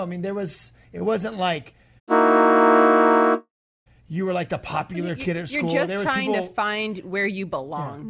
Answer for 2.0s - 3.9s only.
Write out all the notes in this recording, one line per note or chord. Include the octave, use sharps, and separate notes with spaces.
A#3 D#4 E4 F#4